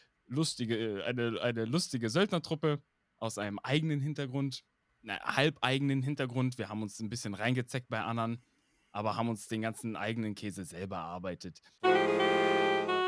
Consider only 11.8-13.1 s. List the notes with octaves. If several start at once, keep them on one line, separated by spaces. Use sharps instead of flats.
A2 F3 G#3 F#4
G4
G#4
G4
F#4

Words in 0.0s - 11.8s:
lustige, eine, eine lustige Söldnertruppe aus einem eigenen Hintergrund, na, halbeigenen Hintergrund. Wir haben uns ein bisschen reingezeckt bei anderen, aber haben uns den ganzen eigenen Käse selber erarbeitet.